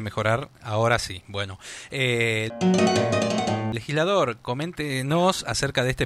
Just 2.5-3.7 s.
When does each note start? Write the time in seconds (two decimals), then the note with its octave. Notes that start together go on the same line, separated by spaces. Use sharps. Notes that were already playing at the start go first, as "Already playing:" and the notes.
Already playing: A#2
2.61 F#3
2.74 D5
2.78 A3 D#5
2.87 F#5
2.96 A#2 D#5
3.12 A#2 D#5
3.22 D5
3.30 A3 D#5
3.38 F#5
3.47 A2 D#5